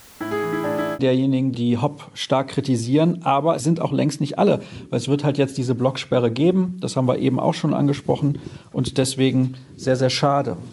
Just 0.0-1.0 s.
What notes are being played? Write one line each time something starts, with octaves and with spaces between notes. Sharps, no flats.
A2 E4
G#4
E3
E4
A2 D4
E4